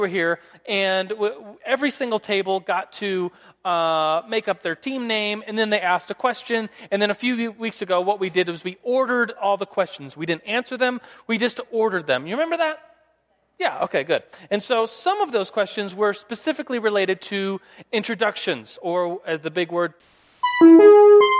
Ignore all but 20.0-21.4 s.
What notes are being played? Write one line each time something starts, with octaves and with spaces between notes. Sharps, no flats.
B5
E4
G#4
C6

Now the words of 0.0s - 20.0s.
were here, and w- every single table got to uh, make up their team name, and then they asked a question. And then a few weeks ago, what we did was we ordered all the questions. We didn't answer them, we just ordered them. You remember that? Yeah, okay, good. And so some of those questions were specifically related to introductions, or uh, the big word